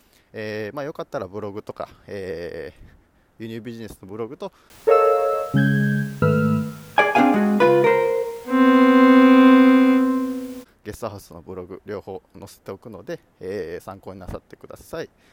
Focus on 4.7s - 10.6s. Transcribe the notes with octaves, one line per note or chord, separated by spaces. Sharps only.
A4 A#4 C#5 D#5 F5 E6
C#3 G#3 G6 G#6
G#2 D#3 A3 B4 E6 F6
G#4 D5 G#5
C4 D4 G4 G#4 F5 G#5
G#3 F#4
C#2 F#2 F4 B4
A#4 C5
B3 C4